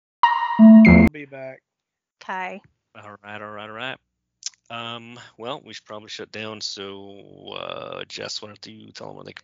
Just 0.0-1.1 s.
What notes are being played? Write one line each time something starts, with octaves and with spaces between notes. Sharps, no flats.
A#5
A3
E2 F3 C7